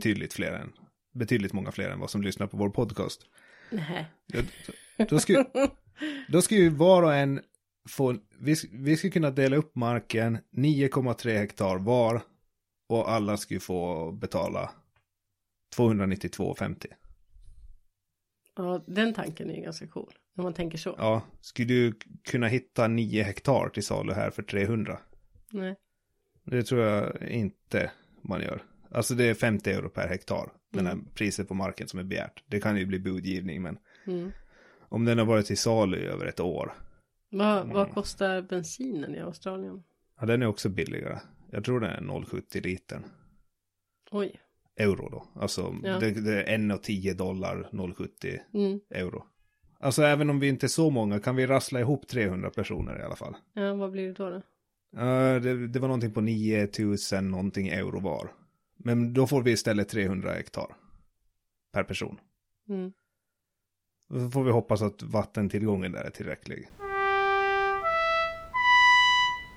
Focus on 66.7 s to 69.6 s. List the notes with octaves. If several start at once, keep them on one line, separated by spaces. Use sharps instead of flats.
G4
E5
B5